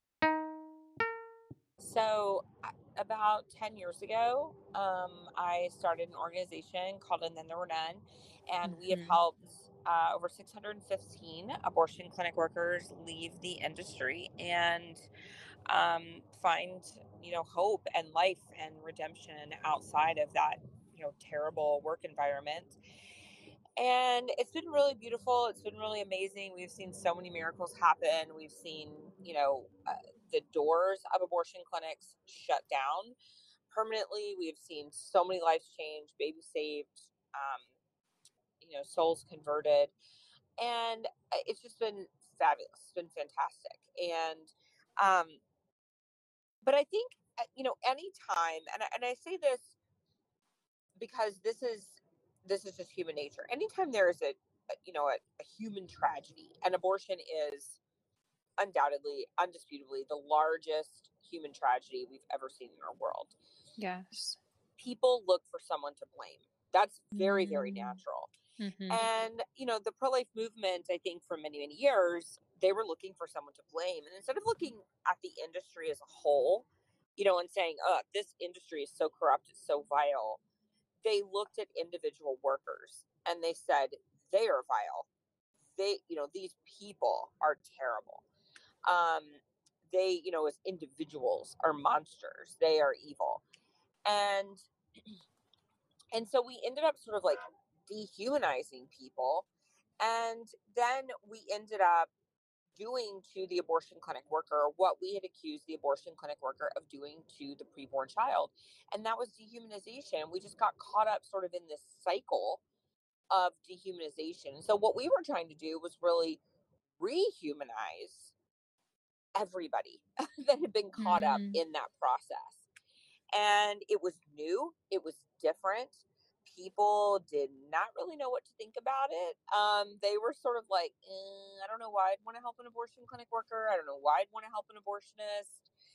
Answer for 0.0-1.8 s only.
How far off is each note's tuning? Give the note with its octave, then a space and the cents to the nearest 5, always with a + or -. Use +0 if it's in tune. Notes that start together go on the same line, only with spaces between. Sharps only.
D#4 +15
A#4 -40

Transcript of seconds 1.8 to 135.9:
So about 10 years ago, um, I started an organization called And Then There Were None, and mm-hmm. we have mm-hmm. helped uh, over 615 abortion clinic workers leave the industry and um, find you know hope and life and redemption outside of that you know terrible work environment. And it's been really beautiful. It's been really amazing. We've seen so many miracles happen. We've seen you know uh, the doors of abortion clinics shut down permanently. We've seen so many lives change babies saved um, you know souls converted. And uh, it's just been fabulous. It's been fantastic. And um, but I think uh, you know anytime, and I, and I say this because this is this is just human nature. Anytime there is a, a you know a, a human tragedy, and abortion is undoubtedly, undisputably, the largest human tragedy we've ever seen in our world. Yes. People look for someone to blame. That's very, very Mm. natural. Mhm. And, you know, the pro life movement, I think for many, many years, they were looking for someone to blame. And instead of looking at the industry as a whole, you know, and saying, oh, this industry is so corrupt, it's so vile, they looked at individual workers and they said, they are vile. They, you know, these people are terrible. Um, they, you know, as individuals are monsters. They are evil. And and so we ended up sort of like dehumanizing people. And then we ended up doing to the abortion clinic worker what we had accused the abortion clinic worker of doing to the preborn child. And that was dehumanization. We just got caught up sort of in this cycle of dehumanization. So what we were trying to do was really rehumanize everybody that had been caught up Mhm. in that process. And it was new, it was different. People did not really know what to think about it. Um, they were sort of like, eh, I don't know why I'd want to help an abortion clinic worker. I don't know why I'd want to help an abortionist.